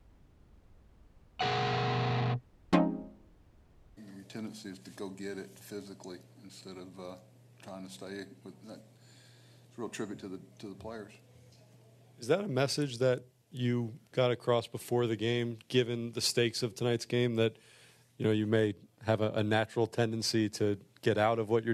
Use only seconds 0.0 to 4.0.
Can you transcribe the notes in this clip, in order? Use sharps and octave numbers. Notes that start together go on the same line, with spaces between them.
B2 G#4 A#4 F#5
F3 G#3 C4 C#4 D#4